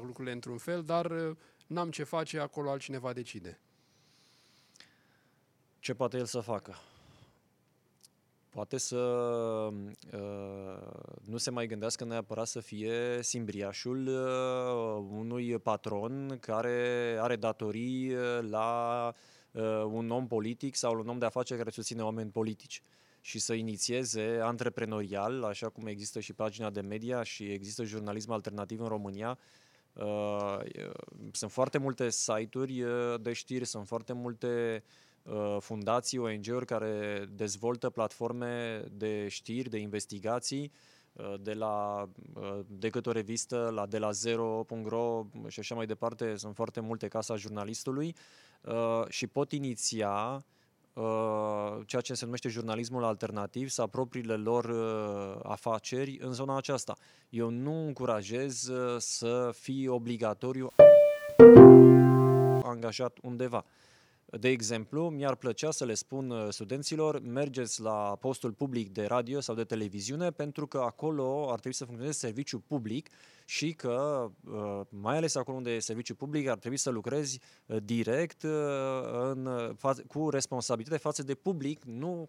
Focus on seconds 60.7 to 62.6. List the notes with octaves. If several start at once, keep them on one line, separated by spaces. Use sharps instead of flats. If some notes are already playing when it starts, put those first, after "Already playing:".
D5
B3 A#4
C3 F4 G4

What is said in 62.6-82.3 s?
angajat undeva. De exemplu, mi-ar plăcea să le spun uh, studenților, mergeți la postul public de radio sau de televiziune pentru că acolo ar trebui să funcționeze serviciu public și că, uh, mai ales acolo unde e serviciu public, ar trebui să lucrezi uh, direct uh, în, fa- cu responsabilitate față de public, nu